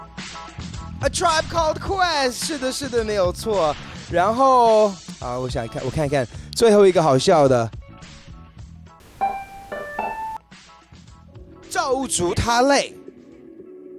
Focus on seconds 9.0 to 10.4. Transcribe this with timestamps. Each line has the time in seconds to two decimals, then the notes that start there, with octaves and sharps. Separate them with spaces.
9.21 G5
9.72 D5
9.99 A5